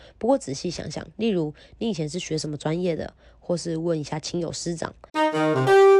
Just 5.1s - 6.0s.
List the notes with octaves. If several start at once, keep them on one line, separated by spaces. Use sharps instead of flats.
D#4
D#3
C3
G4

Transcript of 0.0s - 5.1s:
不过仔细想想，例如你以前是学什么专业的，或是问一下亲友师长，